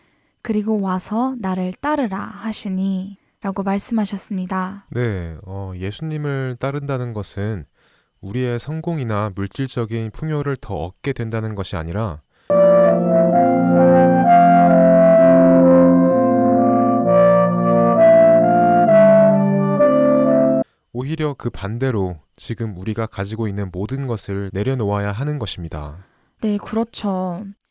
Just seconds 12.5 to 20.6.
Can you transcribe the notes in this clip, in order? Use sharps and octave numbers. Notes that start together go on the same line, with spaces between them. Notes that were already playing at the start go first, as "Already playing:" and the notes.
Already playing: A2 F3 A#3 D5
E5
A#2 F3 C4 F5
G5
F3 A3 C4 F5
E5
F3 C4 E4
C5
A#2 A3 C4 F4
D5
A#2 F3 A#3 D5
D5
A#2 F3 A3 D4 F4 E5
F5
D3 G3 D4 E5
D5
D3 A3 C4 E4 D5
E5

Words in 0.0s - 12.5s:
그리고 와서 나를 따르라 하시니 라고 말씀하셨습니다. 네, 어, 예수님을 따른다는 것은 우리의 성공이나 물질적인 풍요를 더 얻게 된다는 것이 아니라